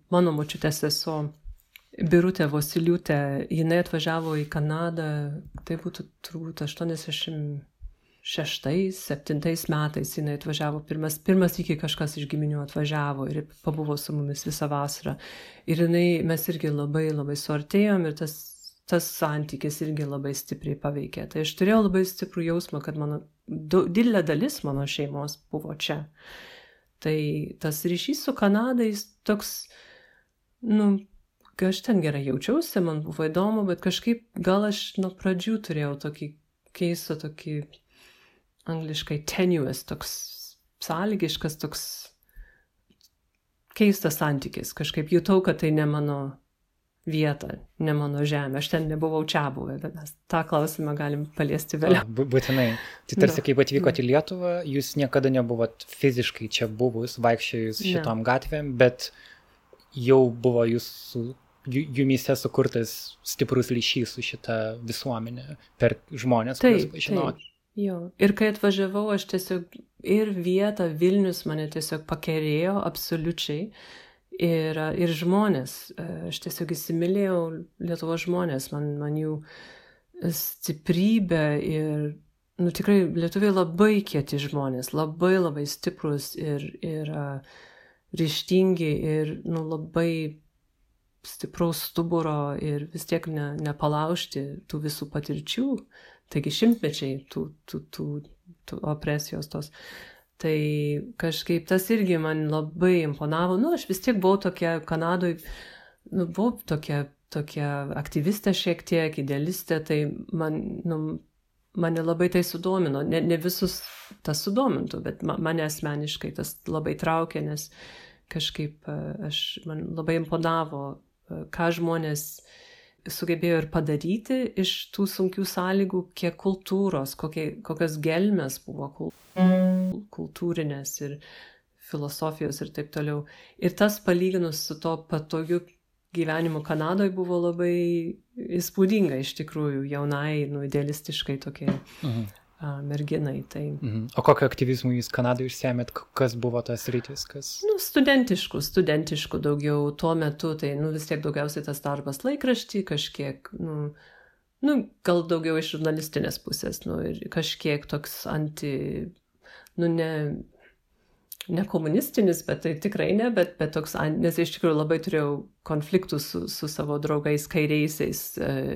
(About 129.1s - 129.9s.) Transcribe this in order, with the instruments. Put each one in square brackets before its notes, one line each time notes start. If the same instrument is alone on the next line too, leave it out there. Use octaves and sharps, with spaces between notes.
[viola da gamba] F#3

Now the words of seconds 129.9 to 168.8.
kultūrinės ir filosofijos ir taip toliau. Ir tas palyginus su to patogiu gyvenimu Kanadoje buvo labai įspūdinga iš tikrųjų, jaunai, nu, idealistiškai tokie. Mhm merginai. Tai... Mhm. O kokio aktyvizmų jūs Kanadoje išsėmėt, kas buvo tas rytis? Kas... Nu, studentiškų, studentiškų daugiau tuo metu, tai nu, vis tiek daugiausiai tas darbas laikraštį, kažkiek, nu, nu, gal daugiau iš žurnalistinės pusės, nu, ir kažkiek toks anti, nu, ne, ne komunistinis, bet tai tikrai ne, bet, bet toks, nes iš tikrųjų labai turėjau konfliktų su, su savo draugais kairiaisiais e,